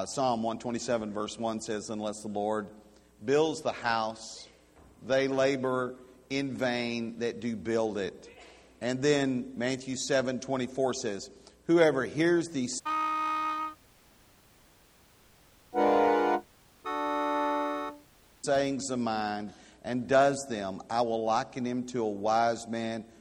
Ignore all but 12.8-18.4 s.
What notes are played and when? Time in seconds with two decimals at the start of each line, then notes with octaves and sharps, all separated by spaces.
12.86 D#4
15.75 G#3 D4 F4 A#4 B4 F#5
16.85 D4 F#4 A4 D#6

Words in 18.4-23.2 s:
sayings of mine and does them, I will liken him to a wise man